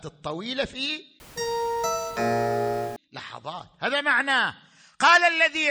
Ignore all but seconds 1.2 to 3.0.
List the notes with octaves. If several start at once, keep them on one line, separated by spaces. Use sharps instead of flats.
A#4 A#5
E5
A#2 G#4